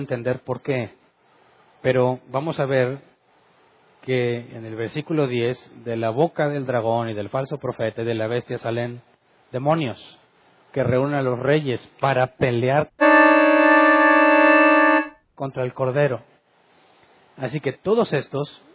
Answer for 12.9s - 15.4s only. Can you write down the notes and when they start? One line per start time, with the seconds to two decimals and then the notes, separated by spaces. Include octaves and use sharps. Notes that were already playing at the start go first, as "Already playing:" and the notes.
13.01 D4 D#4 C#5 D5 A5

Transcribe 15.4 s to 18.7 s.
contra el cordero. Así que todos estos